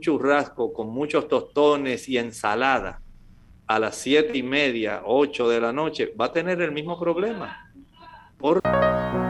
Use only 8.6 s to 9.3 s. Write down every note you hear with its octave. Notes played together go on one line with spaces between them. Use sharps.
B1 D#5
C#5
D#5
B2 F#3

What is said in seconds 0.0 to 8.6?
churrasco con muchos tostones y ensalada a las siete y media, 8 de la noche, va a tener el mismo problema. Por